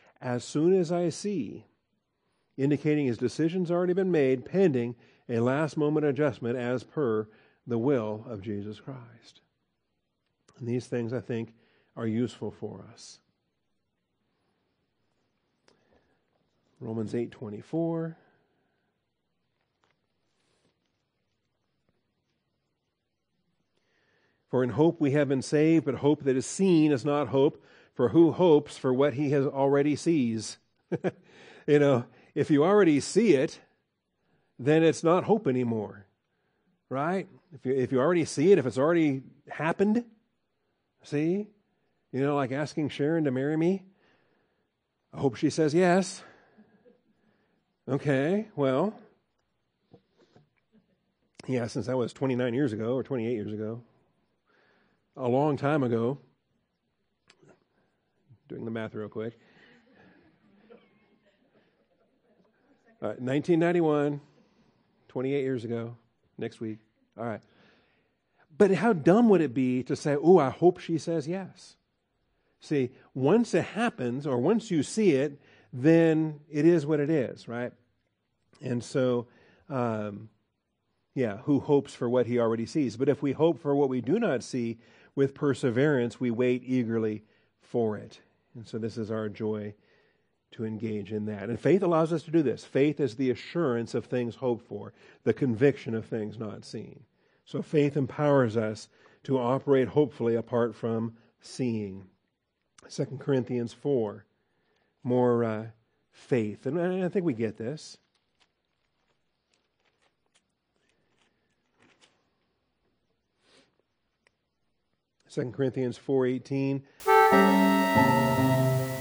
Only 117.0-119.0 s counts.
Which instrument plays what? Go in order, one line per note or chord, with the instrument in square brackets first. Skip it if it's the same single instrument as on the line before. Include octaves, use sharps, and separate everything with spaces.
[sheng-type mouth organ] G4 A4
[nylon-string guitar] G3 C#4 C#5 [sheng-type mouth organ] E5 A#5
[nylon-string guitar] D#2 C3 A5
C3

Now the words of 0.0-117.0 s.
As soon as I see, indicating his decision's already been made, pending a last moment adjustment as per the will of Jesus Christ. And these things, I think, are useful for us. Romans 8:24 For in hope we have been saved, but hope that is seen is not hope, for who hopes for what he has already sees? you know, if you already see it, then it's not hope anymore. Right? If you, if you already see it, if it's already happened, see? You know, like asking Sharon to marry me. I hope she says yes. Okay, well, yeah, since that was 29 years ago or 28 years ago, a long time ago, doing the math real quick. Uh, 1991, 28 years ago, next week. All right. But how dumb would it be to say, oh, I hope she says yes? See, once it happens, or once you see it, then it is what it is, right? And so, um, yeah, who hopes for what he already sees? But if we hope for what we do not see, with perseverance, we wait eagerly for it. And so this is our joy to engage in that. And faith allows us to do this. Faith is the assurance of things hoped for, the conviction of things not seen. So faith empowers us to operate hopefully apart from seeing. 2 Corinthians 4, more uh, faith. And I think we get this. 2 Corinthians 4:18,